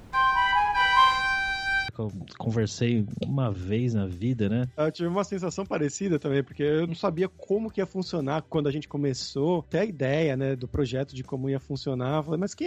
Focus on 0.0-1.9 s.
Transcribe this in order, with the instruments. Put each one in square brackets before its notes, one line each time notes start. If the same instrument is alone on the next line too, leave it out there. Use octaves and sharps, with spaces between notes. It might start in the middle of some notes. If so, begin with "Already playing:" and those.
[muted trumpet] G5 [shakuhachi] C6
[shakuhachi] B5
G#5
[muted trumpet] G5 [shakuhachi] B5
[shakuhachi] C6